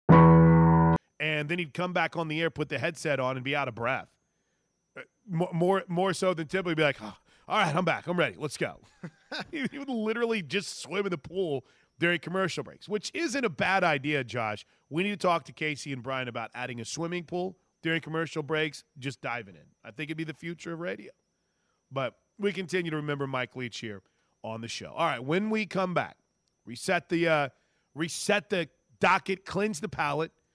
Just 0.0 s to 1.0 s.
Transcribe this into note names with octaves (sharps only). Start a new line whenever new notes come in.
E2 E3 B4 B5 C#6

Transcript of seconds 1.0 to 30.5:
and then he'd come back on the air, put the headset on, and be out of breath. Uh, more more so than typically be like, oh, all right, I'm back, I'm ready, let's go. he would literally just swim in the pool during commercial breaks, which isn't a bad idea, Josh. We need to talk to Casey and Brian about adding a swimming pool during commercial breaks, just diving in. I think it'd be the future of radio. But we continue to remember Mike Leach here on the show. All right, when we come back, reset the uh, reset the docket, cleanse the palate.